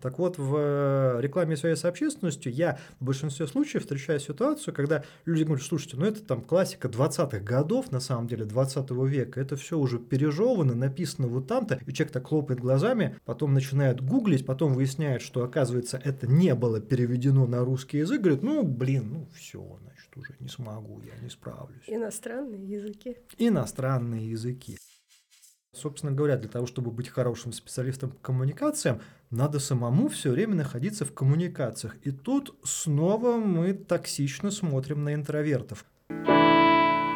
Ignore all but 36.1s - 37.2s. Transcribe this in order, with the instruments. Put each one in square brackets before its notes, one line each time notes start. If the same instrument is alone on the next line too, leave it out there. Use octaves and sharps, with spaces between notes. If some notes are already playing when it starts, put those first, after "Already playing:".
Already playing: [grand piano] E3 A3 D4
[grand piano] E3 A3 D4 [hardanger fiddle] E4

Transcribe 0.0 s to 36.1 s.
Так вот, в э, рекламе связи с общественностью я в большинстве случаев встречаю ситуацию, когда люди говорят, слушайте, ну это там классика 20-х годов, на самом деле, 20 века, это все уже пережевано, написано вот там-то, и человек так хлопает глазами, потом начинает гуглить, потом выясняет, что, оказывается, это не было переведено на русский язык, говорит, ну, блин, ну, все, значит, уже не смогу, я не справлюсь. Иностранные языки. Иностранные языки. Собственно говоря, для того, чтобы быть хорошим специалистом по коммуникациям, надо самому все время находиться в коммуникациях. И тут снова мы токсично смотрим на интровертов.